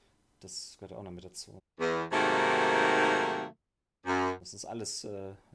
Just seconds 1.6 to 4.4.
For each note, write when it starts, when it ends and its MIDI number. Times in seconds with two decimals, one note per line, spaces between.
1.80 2.04 40
2.12 3.44 44
2.12 3.44 48
2.12 3.44 51
2.12 3.44 54
2.12 3.44 57
2.12 3.44 58
4.06 4.31 42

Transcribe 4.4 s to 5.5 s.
Es ist alles, äh,